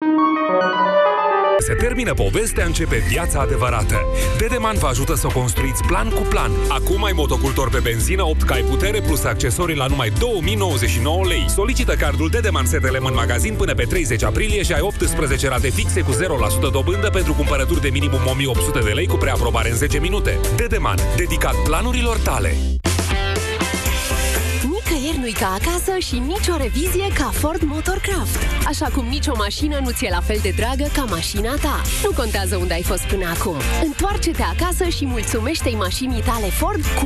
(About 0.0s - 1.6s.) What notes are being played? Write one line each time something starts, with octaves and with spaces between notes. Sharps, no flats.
D#4
C#6
D#5
F#3
F#6
B5
D5
G#4
A5
G4
D5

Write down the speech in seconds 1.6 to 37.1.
se termină povestea, începe viața adevărată. Dedeman vă ajută să construiți plan cu plan. Acum ai motocultor pe benzină 8 cai putere plus accesorii la numai 2099 lei. Solicită cardul Dedeman STLM în magazin până pe 30 aprilie și ai 18 rate fixe cu 0% dobândă pentru cumpărături de minimum 1800 de lei cu preaprobare în 10 minute. Dedeman, dedicat planurilor tale. Nicăieri nu-i ca acasă și nicio revizie ca Ford Motorcraft. Așa cum nicio mașină nu ți-e la fel de dragă ca mașina ta. Nu contează unde ai fost până acum. Întoarce-te acasă și mulțumește-i mașinii tale Ford cu